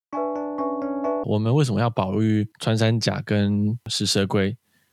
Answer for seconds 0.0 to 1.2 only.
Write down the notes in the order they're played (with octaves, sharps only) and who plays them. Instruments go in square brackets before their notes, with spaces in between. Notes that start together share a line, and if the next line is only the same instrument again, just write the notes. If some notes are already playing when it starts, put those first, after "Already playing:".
[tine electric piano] D4 [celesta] B4 E5 G#5 C#6
[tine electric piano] D4
[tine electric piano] C#4 [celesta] B4 E5 G#5 C#6
[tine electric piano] C#4
[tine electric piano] D4 [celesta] B4 E5 G#5 C#6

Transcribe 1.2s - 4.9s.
我们为什么要保育穿山甲跟食蛇龟？